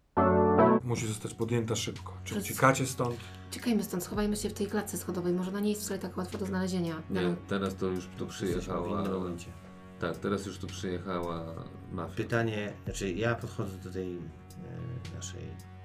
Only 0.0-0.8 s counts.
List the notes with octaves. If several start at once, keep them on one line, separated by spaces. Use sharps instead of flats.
F#2 F#3 A3 D4 A4
B2 F#3 A3 E4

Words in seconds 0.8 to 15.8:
musi zostać podjęta szybko. Czy Przez- uciekacie stąd? Czekajmy stąd, schowajmy się w tej klatce schodowej. Może ona nie jest wcale tak łatwa do znalezienia. Nie, Wiadomo. teraz to już tu przyjechała... Tak, teraz już tu przyjechała mafia. Pytanie, znaczy ja podchodzę do tej e, naszej